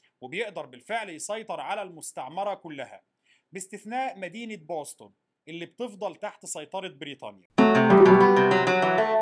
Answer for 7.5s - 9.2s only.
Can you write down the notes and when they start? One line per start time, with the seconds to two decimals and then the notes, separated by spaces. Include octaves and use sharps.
7.58 F#3 A3
7.75 C3
7.90 E2 G3
8.00 F#3
8.05 B2 G3
8.20 B3
8.36 C3
8.51 F#3
8.67 F#3
8.82 E3
8.98 A3